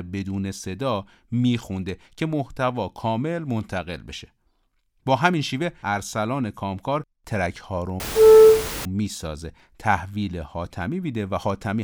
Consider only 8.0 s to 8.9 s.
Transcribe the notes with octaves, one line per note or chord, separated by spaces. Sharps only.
A4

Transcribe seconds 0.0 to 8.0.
بدون صدا میخونده که محتوا کامل منتقل بشه. با همین شیوه ارسلان کامکار ترک ها رو